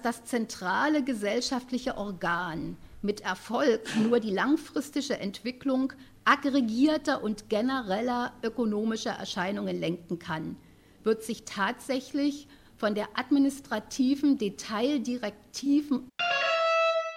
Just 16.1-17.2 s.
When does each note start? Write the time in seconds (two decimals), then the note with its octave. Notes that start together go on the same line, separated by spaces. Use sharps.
16.20 F5
16.31 C#5
16.42 E5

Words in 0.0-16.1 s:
das zentrale gesellschaftliche Organ mit Erfolg nur die langfristige Entwicklung aggregierter und genereller ökonomischer Erscheinungen lenken kann, wird sich tatsächlich von der administrativen, detaildirektiven